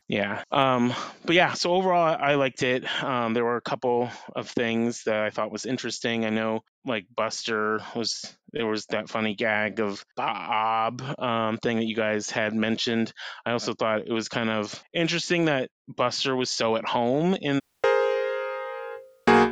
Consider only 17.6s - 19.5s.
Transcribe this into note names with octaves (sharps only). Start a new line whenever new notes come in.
G#4 A#4 C5
B1 A#3 F#4 G#4 G#5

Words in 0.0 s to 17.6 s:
Yeah. Um, but yeah, so overall, I liked it. Um, there were a couple of things that I thought was interesting. I know, like Buster was there was that funny gag of Bob um, thing that you guys had mentioned. I also thought it was kind of interesting that Buster was so at home in